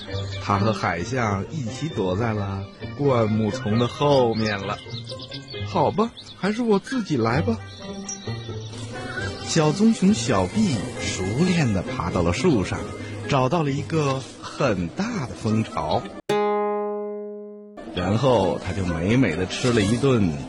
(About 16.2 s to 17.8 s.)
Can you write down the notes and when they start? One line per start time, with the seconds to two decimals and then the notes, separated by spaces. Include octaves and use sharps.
16.29 G#3